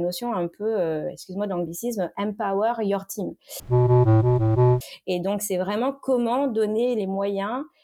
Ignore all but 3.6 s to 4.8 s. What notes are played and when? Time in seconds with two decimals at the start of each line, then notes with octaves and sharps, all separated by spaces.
3.70 B2
3.88 B2
4.05 A2
4.22 B2
4.39 A2
4.56 B2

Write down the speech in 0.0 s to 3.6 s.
notion un peu, excuse-moi d'anglicisme, empower your team.